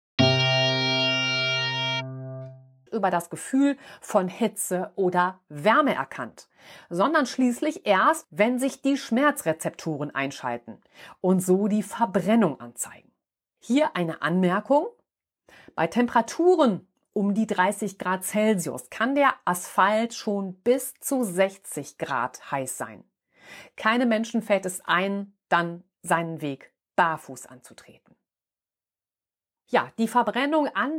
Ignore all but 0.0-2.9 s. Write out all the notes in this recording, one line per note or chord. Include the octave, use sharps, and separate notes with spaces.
C3 A#4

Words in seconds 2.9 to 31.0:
über das Gefühl von Hitze oder Wärme erkannt, sondern schließlich erst, wenn sich die Schmerzrezeptoren einschalten und so die Verbrennung anzeigen. Hier eine Anmerkung. Bei Temperaturen um die 30 Grad Celsius kann der Asphalt schon bis zu 60 Grad heiß sein. Keine Menschen fällt es ein, dann seinen Weg barfuß anzutreten. Ja, die Verbrennung an